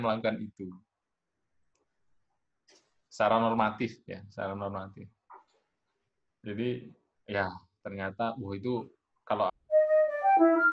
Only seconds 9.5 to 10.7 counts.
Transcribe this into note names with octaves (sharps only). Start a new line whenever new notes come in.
D#5
D#5
D5
G5
E4
F6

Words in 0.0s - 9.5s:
melakukan itu. Secara normatif ya, secara normatif. Jadi ya ternyata wah itu kalau